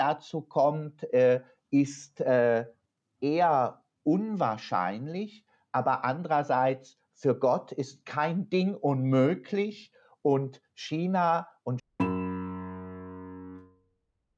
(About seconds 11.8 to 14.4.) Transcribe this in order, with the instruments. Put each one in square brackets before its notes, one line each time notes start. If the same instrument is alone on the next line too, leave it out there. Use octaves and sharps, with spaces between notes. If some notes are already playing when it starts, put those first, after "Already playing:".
[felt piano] F#2 B5 E7